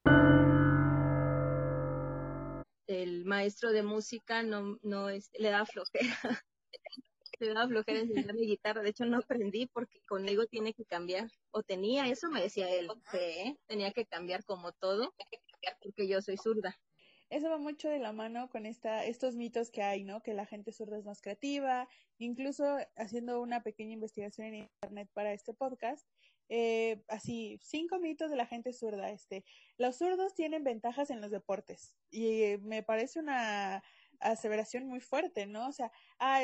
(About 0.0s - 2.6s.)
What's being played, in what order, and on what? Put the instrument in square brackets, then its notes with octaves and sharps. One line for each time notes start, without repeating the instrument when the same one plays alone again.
[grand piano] F#1 D4 F#6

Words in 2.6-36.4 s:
El maestro de música no, no es, le da flojera. Le da flojera enseñarme guitarra. De hecho, no aprendí porque conmigo tiene que cambiar. O tenía, eso me decía él, que tenía que cambiar como todo porque yo soy zurda. Eso va mucho de la mano con esta, estos mitos que hay, ¿no? Que la gente zurda es más creativa. Incluso haciendo una pequeña investigación en internet para este podcast, eh, así, cinco mitos de la gente zurda. Este, los zurdos tienen ventajas en los deportes y me parece una aseveración muy fuerte, ¿no? O sea, ah,